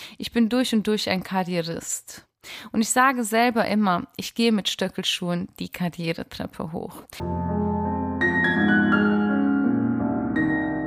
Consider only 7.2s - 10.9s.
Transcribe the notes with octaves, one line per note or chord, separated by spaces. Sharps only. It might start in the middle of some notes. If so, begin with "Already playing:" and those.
Already playing: F2 C3 A#3
G#3
C4
F3 A#6
G#6
G#2
F#6
G#3 F6
C#4
A#2
C2
D#3 A#6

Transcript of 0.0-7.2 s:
Ich bin durch und durch ein Karrierist. Und ich sage selber immer, ich gehe mit Stöckelschuhen die Karrieretreppe hoch.